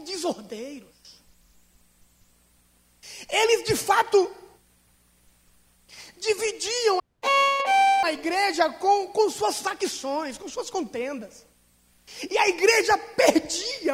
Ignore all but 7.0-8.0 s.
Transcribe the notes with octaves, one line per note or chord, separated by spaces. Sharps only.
C#5
G5